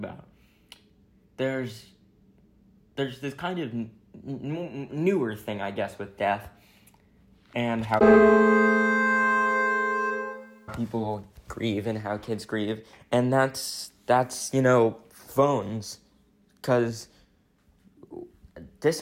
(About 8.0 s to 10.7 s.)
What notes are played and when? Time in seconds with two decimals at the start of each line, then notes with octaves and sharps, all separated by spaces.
8.01 A3 G#4 C5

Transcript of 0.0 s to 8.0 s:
about. There's there's this kind of n- n- newer thing, I guess, with death and how